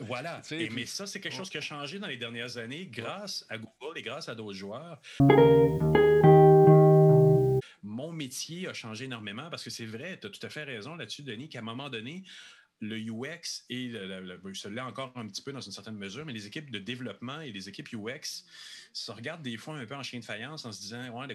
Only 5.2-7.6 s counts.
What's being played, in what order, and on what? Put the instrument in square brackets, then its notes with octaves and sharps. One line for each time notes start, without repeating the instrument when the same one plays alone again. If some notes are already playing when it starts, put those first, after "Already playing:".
Already playing: [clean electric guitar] C#3
G#4
D#2 A#4
D#2
G#4
D#3 G4
D#3
C2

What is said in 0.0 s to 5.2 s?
Voilà. Mais ça, c'est quelque chose qui a changé dans les dernières années grâce à Google et grâce à d'autres joueurs.